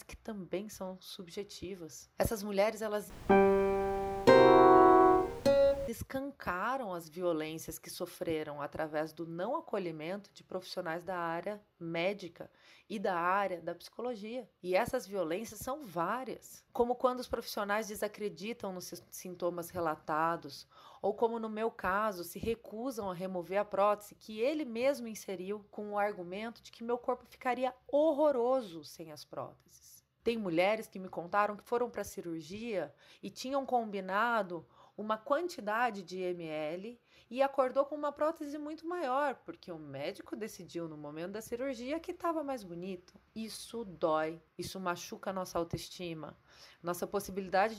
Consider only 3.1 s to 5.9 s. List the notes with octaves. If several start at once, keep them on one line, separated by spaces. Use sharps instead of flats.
G3 G5
C3 E4 F#4 A#4 C5
C#4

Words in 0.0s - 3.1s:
que também são subjetivas. Essas mulheres elas